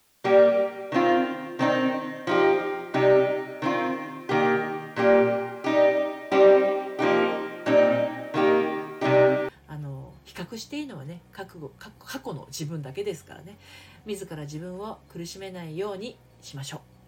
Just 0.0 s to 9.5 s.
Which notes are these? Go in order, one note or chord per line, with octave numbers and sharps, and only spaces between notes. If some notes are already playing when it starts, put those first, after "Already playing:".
G3 A#3 G4
D#3 C4 F4
D#3 C4 D#4
F3 D#4 G4
C3 G3 D#4 G4
D#3 C4 F4
D#3 A#3 G4
A#2 G3 A#3 G4
G3 D#4 G4
G3 C4 D#4 G4
F3 A#3 D#4 G4
A#2 G3 C4 D#4
D#3 A#3 D#4 G4
C3 G3 D#4 G4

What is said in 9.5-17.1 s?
あの比較していいのはね覚悟過去の自分だけですからね。自ら自分を苦しめないようにしましょ